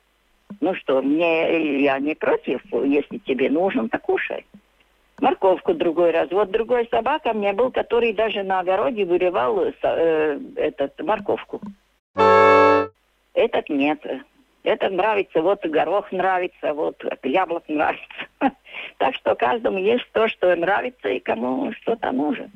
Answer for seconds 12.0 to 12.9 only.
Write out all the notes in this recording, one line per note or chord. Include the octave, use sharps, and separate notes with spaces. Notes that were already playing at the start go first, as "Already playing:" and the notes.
G2 A4 C#5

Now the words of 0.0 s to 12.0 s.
Ну что, мне я не против, если тебе нужен, так кушай. Морковку другой раз. Вот другой собака мне был, который даже на огороде вырывал э, этот морковку.